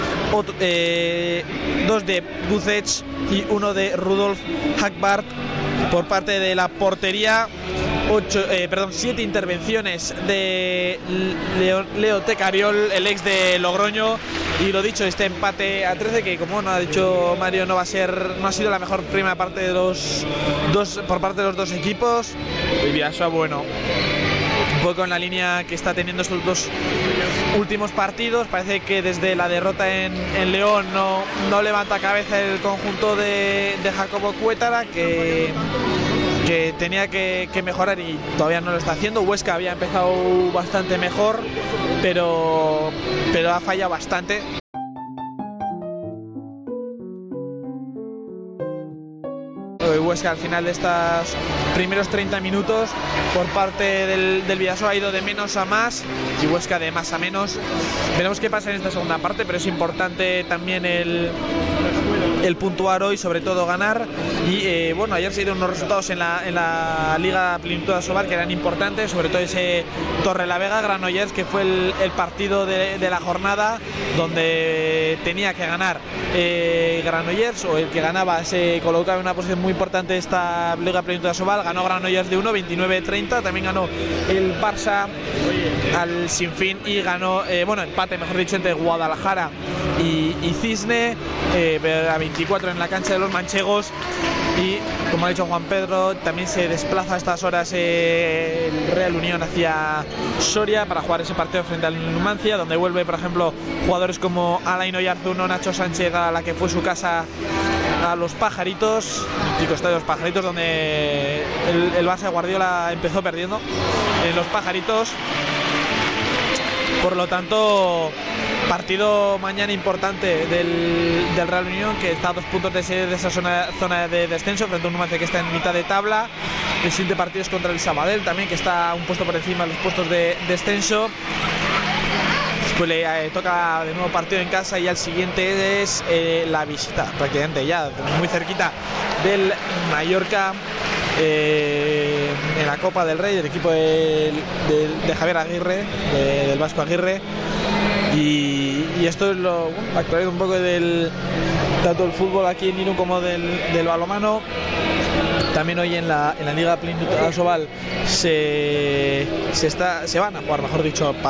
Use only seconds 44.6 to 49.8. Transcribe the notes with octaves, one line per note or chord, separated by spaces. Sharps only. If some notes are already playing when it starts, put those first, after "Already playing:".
C3 G5
A5
C3
A5
G#3 G#5
G5
F3
D#5
A2
C#4
A#3 B4
F#3
C#3 B4
C4
A3
F#3
D#3 C5
D#3
C4 C#5
G3